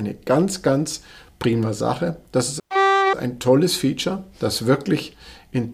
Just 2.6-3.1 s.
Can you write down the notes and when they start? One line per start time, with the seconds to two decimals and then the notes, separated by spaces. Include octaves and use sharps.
2.73 G4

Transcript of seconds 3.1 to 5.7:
ein tolles Feature, das wirklich in